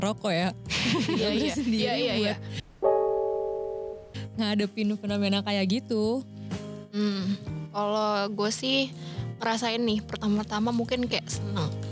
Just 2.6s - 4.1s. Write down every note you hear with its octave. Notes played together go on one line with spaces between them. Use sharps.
G4 A4 C#5 D#5 G#5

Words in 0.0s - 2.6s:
rokok ya. Iya, iya. sendiri Iya, iya, buat